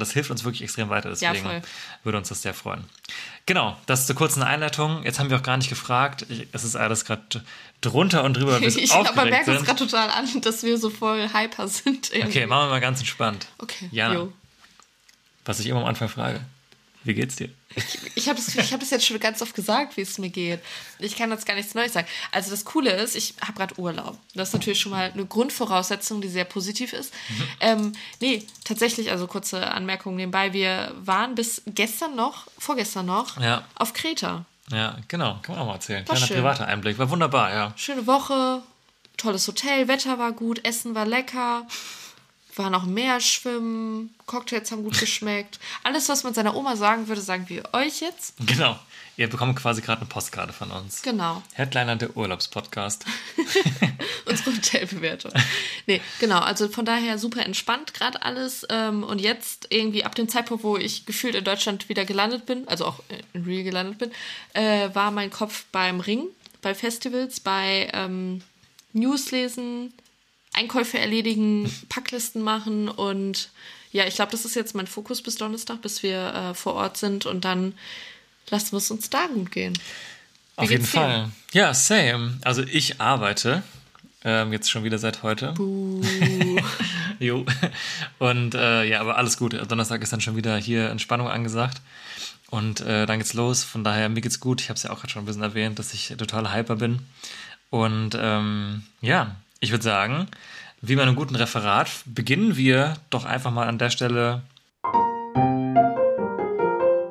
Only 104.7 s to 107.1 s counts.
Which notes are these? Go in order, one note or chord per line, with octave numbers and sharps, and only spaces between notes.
C6
A#3 A#5
C3 G5
A#3 F5
C5
G3 A#4
G#4
F3 A#4
C5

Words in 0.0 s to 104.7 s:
Das hilft uns wirklich extrem weiter. Deswegen voll. würde uns das sehr freuen. Genau, das zur kurzen Einleitung. Jetzt haben wir auch gar nicht gefragt. Es ist alles gerade drunter und drüber, Ich aber aufgeregt merke es gerade total an, dass wir so voll hyper sind. irgendwie. Okay, machen wir mal ganz entspannt. Okay, Jana, jo. was ich immer am Anfang frage. Wie geht's dir? Ich habe das, ich hab das jetzt schon ganz oft gesagt, wie es mir geht. Ich kann jetzt gar nichts Neues sagen. Also das Coole ist, ich habe gerade Urlaub. Das ist natürlich schon mal eine Grundvoraussetzung, die sehr positiv ist. Mhm. Ähm, nee, tatsächlich, also kurze Anmerkung nebenbei. Wir waren bis gestern noch, vorgestern noch, Ja. auf Kreta. Ja, genau. Kann man auch mal erzählen. War Kleiner schön. privater Einblick. War wunderbar, ja. Schöne Woche, tolles Hotel, Wetter war gut, Essen war lecker. War noch Meer schwimmen, Cocktails haben gut geschmeckt. Alles, was man seiner Oma sagen würde, sagen wir euch jetzt. Genau. Ihr bekommt quasi gerade eine Postkarte von uns. Genau. Headliner der Urlaubspodcast. unsere Hotelbewertung. Nee, genau, also von daher super entspannt gerade alles. Ähm, und jetzt irgendwie ab dem Zeitpunkt, wo ich gefühlt in Deutschland wieder gelandet bin, also auch in Real gelandet bin, äh, war mein Kopf beim Ring, bei Festivals, bei ähm, News lesen, Einkäufe erledigen, Packlisten machen und ja, ich glaube, das ist jetzt mein Fokus bis Donnerstag, bis wir äh, vor Ort sind und dann lassen wir es uns da gut gehen. Auf jeden dir? Fall. Ja, same. Also ich arbeite ähm, jetzt schon wieder seit heute. jo. Und äh, ja, aber alles gut. Donnerstag ist dann schon wieder hier Entspannung angesagt. Und äh, dann geht's los. Von daher, mir geht's gut. Ich habe es ja auch gerade schon ein bisschen erwähnt, dass ich total hyper bin. Und ähm, ja, ich würde sagen, wie bei einem guten Referat beginnen wir doch einfach mal an der Stelle